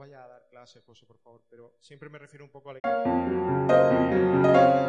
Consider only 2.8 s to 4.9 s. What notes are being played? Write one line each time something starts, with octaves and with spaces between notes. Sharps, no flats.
A#3 C#5 F5
F2
F#3
C#3
A#3 C5 D#5
F2
F#3
C#3
D#5
C4 C#5 F5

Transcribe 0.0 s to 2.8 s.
vaya a dar clases, José, por favor, pero siempre me refiero un poco a la